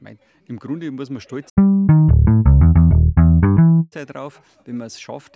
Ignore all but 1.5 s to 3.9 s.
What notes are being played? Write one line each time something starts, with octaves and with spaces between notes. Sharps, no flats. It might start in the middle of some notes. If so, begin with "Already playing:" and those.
G3
D#3
D1
A2
C#2
E2
E2
D#1
E2
G2
E3